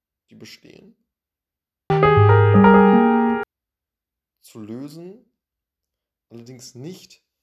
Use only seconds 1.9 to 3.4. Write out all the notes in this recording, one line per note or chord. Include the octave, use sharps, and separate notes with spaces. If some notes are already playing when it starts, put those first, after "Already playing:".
Already playing: D#3 G4
G#4
G#2
A#4
G3 G#4
A#4
G#4
A#3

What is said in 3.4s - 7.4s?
zu lösen, allerdings nicht